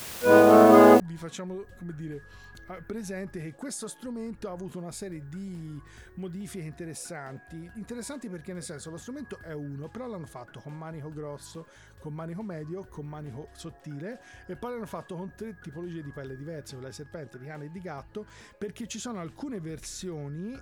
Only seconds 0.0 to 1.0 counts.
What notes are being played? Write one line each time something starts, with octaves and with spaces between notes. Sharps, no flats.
A2 G#3 B3 B4
A3 A4
G#3 G#4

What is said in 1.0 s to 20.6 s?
vi facciamo, come dire, presente che questo strumento ha avuto una serie di modifiche interessanti. Interessanti perché nel senso lo strumento è uno, però l'hanno fatto con manico grosso, con manico medio, con manico sottile e poi l'hanno fatto con tre tipologie di pelle diverse, quella di serpente, di cane e di gatto, perché ci sono alcune versioni,